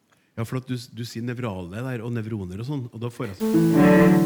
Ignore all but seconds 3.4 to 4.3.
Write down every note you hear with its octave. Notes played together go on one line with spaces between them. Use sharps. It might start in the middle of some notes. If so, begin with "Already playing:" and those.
Already playing: A3
E3
D3 F#3 D4
E3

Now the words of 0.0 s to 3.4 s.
Ja, for du, du, sier nevrale der, og nevroner og sånn, og da får jeg